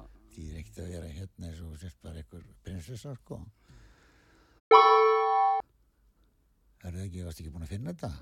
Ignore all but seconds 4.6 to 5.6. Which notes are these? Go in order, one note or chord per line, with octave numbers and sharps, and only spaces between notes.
A4 G5 B5 C#6